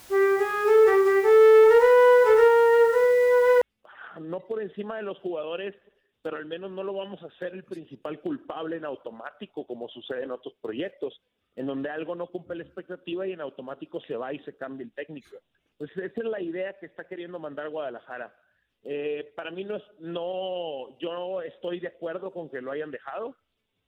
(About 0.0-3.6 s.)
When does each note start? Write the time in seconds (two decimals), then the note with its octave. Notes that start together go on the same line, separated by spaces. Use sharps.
0.10 G4
0.39 G#4
0.66 A4
0.86 G4
1.05 G4
1.23 A4
1.69 A#4
1.80 B4
2.25 A4
2.36 A#4
2.92 B4